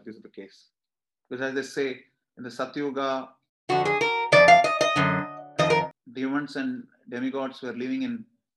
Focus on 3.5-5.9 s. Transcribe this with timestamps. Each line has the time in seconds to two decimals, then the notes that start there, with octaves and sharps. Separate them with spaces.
3.69 F2 D3 F#4
3.85 G#4
4.01 A#4
4.32 F2 D#3 D5
4.48 F5
4.64 D#5
4.81 D#5
4.96 F#2 D3
5.58 F2 D#3 D#5
5.70 A#4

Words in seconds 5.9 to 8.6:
demons and demigods were living in